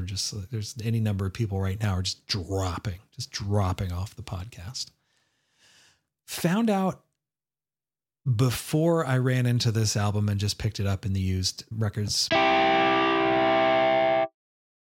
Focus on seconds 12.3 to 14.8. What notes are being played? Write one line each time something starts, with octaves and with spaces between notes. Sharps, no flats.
E4 G4